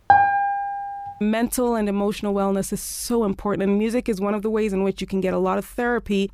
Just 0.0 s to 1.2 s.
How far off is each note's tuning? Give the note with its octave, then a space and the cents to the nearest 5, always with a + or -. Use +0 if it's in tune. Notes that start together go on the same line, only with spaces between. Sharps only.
G5 +40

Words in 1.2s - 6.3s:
mental and emotional wellness is so important, and music is one of the ways in which you can get a lot of therapy